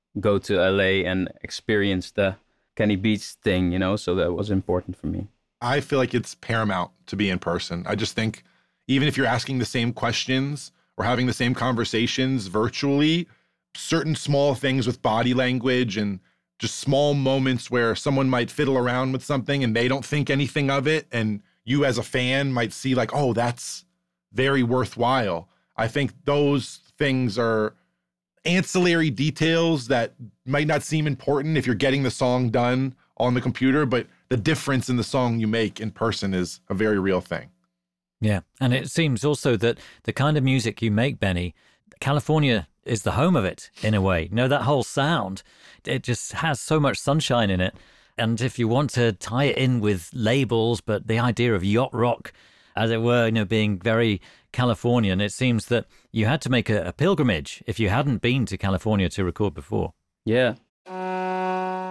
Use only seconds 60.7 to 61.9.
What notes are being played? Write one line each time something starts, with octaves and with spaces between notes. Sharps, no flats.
F#3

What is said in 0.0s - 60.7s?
go to LA and experience the Kenny Beats thing, you know, so that was important for me. I feel like it's paramount to be in person. I just think even if you're asking the same questions or having the same conversations virtually, certain small things with body language and just small moments where someone might fiddle around with something and they don't think anything of it and you as a fan might see like, "Oh, that's very worthwhile." I think those things are ancillary details that might not seem important if you're getting the song done on the computer, but the difference in the song you make in person is a very real thing. Yeah. And it seems also that the kind of music you make, Benny, California is the home of it in a way. You know, that whole sound, it just has so much sunshine in it. And if you want to tie it in with labels, but the idea of yacht rock, as it were, you know, being very Californian, it seems that you had to make a, a pilgrimage if you hadn't been to California to record before. Yeah.